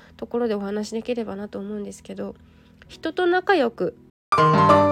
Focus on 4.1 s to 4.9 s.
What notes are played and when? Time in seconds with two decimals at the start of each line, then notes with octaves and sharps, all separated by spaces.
4.32 D6
4.38 D#3 C6
4.54 G2 C6
4.69 D4 D6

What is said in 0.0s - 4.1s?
ところでお話しできればなと思うんですけど人と仲良く